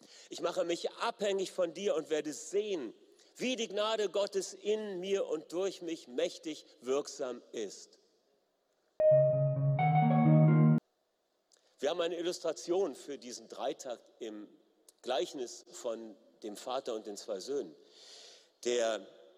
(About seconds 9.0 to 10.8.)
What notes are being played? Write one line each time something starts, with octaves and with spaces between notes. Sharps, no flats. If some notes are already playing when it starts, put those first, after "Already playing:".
Already playing: D#5
C#3
C#3
C#3
D#3 F#5
F#5
A#3
C#5
D#3 D#4
A#3 F4